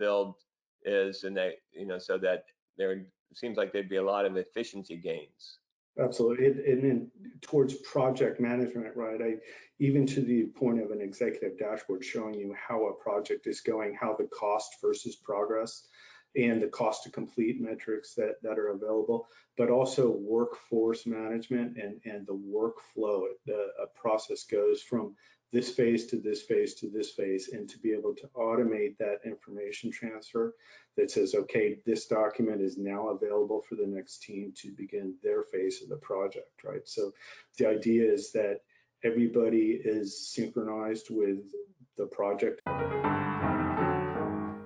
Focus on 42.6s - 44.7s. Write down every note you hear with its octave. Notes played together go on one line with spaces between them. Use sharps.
G1 F2 C#3 B4
A#4
G#4
G#1 G2 D3 A4
F1 E2 C3 D#3 G3
F2 D3 F#3 A4
G#1 F#2 D#3 G#3 A#4